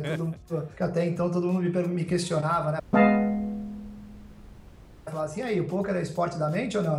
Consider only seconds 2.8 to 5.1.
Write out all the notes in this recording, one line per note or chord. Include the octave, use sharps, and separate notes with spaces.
G#3 B3 D#5 F5 A5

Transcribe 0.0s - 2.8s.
Todo mundo, que até então todo mundo me, me questionava, né?